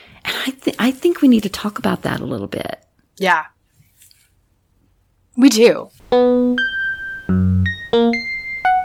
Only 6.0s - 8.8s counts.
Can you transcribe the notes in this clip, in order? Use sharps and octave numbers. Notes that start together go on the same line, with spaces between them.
B3
G6
F#2
A#6
A#3
C7
F#5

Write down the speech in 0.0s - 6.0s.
And I, th- I think we need to talk about that a little bit. Yeah. We do.